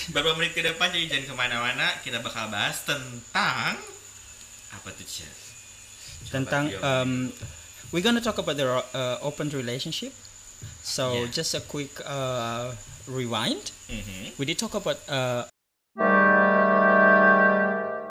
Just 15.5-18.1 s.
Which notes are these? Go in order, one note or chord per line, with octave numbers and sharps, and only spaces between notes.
G#2 D#3 G3 A3 G4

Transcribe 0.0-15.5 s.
Beberapa menit ke depan jadi jangan ke mana-mana kita bakal bahas tentang apa tuh? Coba Tentang um, we're gonna talk about the uh, open relationship. So Yeah. just a quick uh, rewind. Mhm. We did talk about uh,